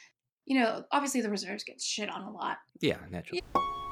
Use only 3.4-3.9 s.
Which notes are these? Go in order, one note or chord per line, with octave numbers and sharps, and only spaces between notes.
C#6